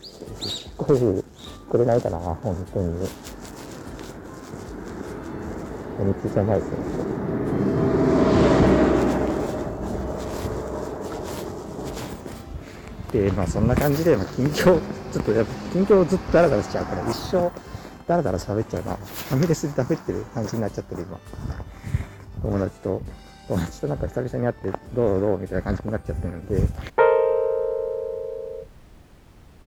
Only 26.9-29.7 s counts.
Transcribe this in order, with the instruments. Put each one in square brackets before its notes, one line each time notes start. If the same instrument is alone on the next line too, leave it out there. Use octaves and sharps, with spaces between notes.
[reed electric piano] A4 A#4 C5 D#5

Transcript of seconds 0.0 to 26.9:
越してくれないかな、本当に。お道じゃないですね。で、まあそんな感じで、まあ、近況、ちょっとやっぱ近況ずっとダラダラしちゃうから、一生ダラダラ喋っちゃうな。ファミレスで食べてる感じになっちゃってる、今。友達と、友達となんか久々に会って、どうどうみたいな感じになっちゃってるんで、